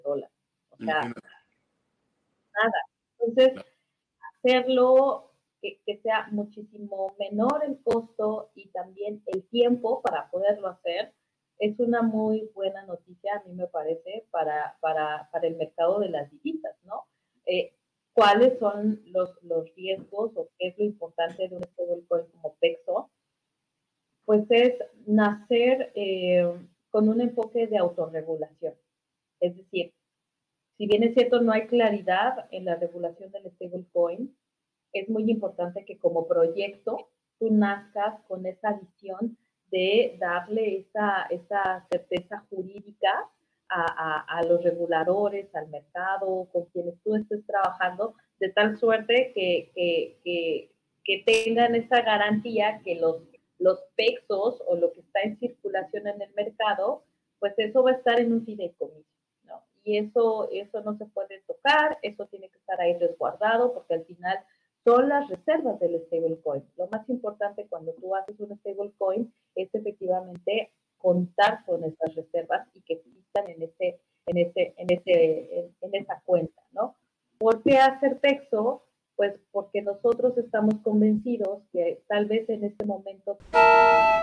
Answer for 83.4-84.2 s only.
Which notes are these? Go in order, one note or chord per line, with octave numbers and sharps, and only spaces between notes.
A#4 E5 A5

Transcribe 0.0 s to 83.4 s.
dólar. O sea, nada. Entonces, hacerlo que, que, sea muchísimo menor el costo y también el tiempo para poderlo hacer, es una muy buena noticia, a mí me parece, para, para, para el mercado de las divisas, ¿no? Eh, ¿Cuáles son los, los, riesgos o qué es lo importante de un stablecoin como Pexo? Pues es nacer eh, con un enfoque de autorregulación. Es decir, si bien es cierto, no hay claridad en la regulación del stablecoin, es muy importante que como proyecto tú nazcas con esa visión de darle esa, esa certeza jurídica a, a, los reguladores, al mercado, con quienes tú estés trabajando, de tal suerte que, que, que, que tengan esa garantía que los, los pesos o lo que está en circulación en el mercado, pues eso va a estar en un fideicomiso, ¿no? Y eso, eso no se puede tocar, eso tiene que estar ahí resguardado, porque al final son las reservas del stablecoin. Lo más importante cuando tú haces un stablecoin es efectivamente contar con esas reservas y que existan en ese, en ese, en ese, en, esa cuenta, ¿no? ¿Por qué hacer texto? Pues porque nosotros estamos convencidos que tal vez en este momento